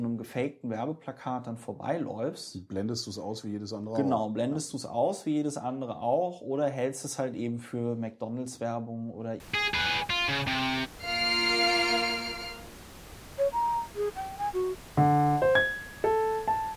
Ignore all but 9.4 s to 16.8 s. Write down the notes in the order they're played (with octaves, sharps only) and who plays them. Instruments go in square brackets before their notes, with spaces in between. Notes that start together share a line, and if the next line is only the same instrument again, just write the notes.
[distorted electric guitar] G#4
G#4 B4
F4
C#3
C3
[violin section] A#3 F4 F6 C7 D7
[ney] C#5
A#5
G#4
G5
G#5
F#4
[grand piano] D3
C5
G#6
A4
A5